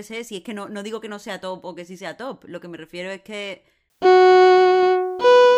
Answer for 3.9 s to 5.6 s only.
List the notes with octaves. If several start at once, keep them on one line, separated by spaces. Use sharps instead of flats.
F#4
B4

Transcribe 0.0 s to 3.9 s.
sé, si es que no, no digo que no sea top o que sí sea top, lo que me refiero es que